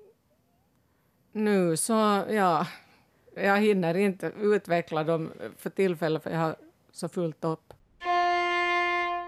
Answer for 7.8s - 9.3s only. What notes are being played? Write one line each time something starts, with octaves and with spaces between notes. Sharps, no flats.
F4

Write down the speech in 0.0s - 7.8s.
nu så, ja, jag hinner inte utveckla dem för tillfället för jag har så fullt upp.